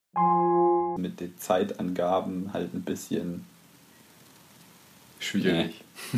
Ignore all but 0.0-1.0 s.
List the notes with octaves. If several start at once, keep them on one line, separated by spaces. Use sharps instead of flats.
F3 G#5 C6